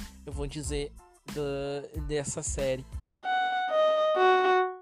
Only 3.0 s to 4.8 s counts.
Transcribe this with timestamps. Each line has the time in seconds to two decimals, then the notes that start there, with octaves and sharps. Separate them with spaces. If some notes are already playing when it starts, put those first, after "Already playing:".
3.25 F#5
3.70 D#5
4.17 F#4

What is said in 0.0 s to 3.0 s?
Eu vou dizer do, dessa série,